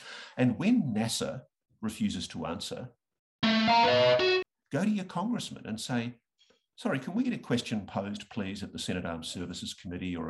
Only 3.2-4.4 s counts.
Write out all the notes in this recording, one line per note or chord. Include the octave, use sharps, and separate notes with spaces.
A3
F5 A#5
B4 D#5
F#4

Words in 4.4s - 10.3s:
go to your congressman and say, sorry, can we get a question posed, please, at the Senate Armed Services Committee or